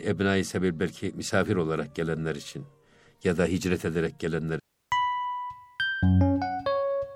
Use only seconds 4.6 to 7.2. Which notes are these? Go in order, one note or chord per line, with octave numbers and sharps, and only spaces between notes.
B5
G6
F#2
C#4
F#5
C#5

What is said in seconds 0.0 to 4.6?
Ebnai Sebil belki misafir olarak gelenler için ya da hicret ederek gelenler